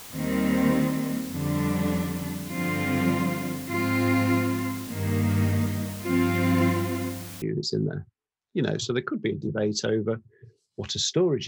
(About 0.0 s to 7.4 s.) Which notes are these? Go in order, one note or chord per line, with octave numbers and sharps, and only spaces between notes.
D#2 D#3 G3 C4
F2 D3 G3 D4
G2 D3 F3 C4 F4
G#2 F3 C4 F4
G2 D#3 A#3 D#4
G2 F3 C4 F4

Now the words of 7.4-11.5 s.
units in there. You know, so there could be a debate over what a storage